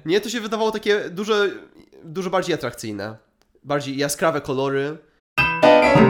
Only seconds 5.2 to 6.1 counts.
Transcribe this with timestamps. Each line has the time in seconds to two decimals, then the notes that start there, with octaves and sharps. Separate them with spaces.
5.38 E3 D#6 G6 E7
5.62 B3 D4 F4 D#5 G5
5.82 B3 C#4 E5 D7
5.95 C3 D#3 G3 A3 B3 A#5 D#6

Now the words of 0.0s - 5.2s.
Nie, to się wydawało takie dużo, dużo bardziej atrakcyjne. Bardziej jaskrawe kolory,